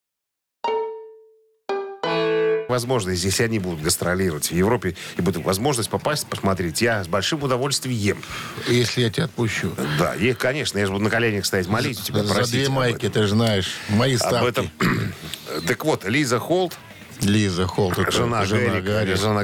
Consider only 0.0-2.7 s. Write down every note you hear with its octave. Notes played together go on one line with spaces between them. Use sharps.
A4 A#5
G4
E3 A3 B4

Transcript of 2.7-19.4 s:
возможность, если они будут гастролировать в Европе и будет возможность попасть, посмотреть, я с большим удовольствием. Если я тебя отпущу. Да, и, конечно, я же буду на коленях стоять, молить тебя, За просить две об майки, этом. ты же знаешь. Мои ставки. Об этом. Так вот, Лиза Холт, Лиза Холт. это жена, Гаррика, Гарри. жена